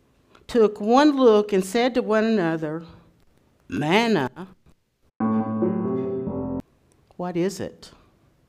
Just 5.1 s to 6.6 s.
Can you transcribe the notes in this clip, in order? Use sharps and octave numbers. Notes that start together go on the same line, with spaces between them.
A2
A2
F#3
C3
C3
F1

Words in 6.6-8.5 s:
what is it?